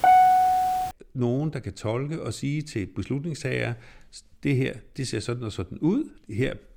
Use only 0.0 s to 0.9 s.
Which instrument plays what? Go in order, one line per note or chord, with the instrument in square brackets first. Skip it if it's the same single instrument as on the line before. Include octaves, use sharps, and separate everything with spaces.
[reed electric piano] F#5